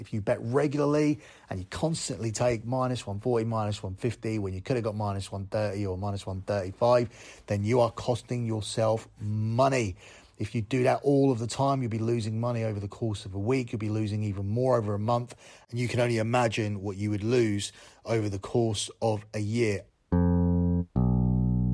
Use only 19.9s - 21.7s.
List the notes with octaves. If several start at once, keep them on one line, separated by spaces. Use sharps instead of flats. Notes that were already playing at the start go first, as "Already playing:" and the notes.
F2
B1